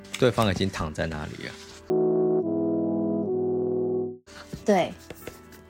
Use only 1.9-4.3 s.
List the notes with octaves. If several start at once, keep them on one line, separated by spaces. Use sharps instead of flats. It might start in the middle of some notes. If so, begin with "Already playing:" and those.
Already playing: E3 A3 D#4 F#4
G#2 E3 G#3 B3 E4
G#2 E3 B3 F#4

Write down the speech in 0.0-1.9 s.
对方已经躺在那里了。